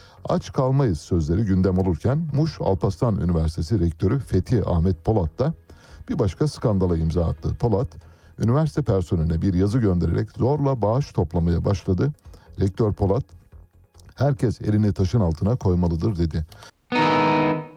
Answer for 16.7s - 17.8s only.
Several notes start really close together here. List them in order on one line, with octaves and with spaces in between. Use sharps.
B3 D#4 D#3 E4 G#3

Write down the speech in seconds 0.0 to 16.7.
Aç kalmayız sözleri gündem olurken Muş Alparslan Üniversitesi Rektörü Fethi Ahmet Polat da bir başka skandala imza attı. Polat, üniversite personeline bir yazı göndererek zorla bağış toplamaya başladı. Rektör Polat, herkes elini taşın altına koymalıdır dedi.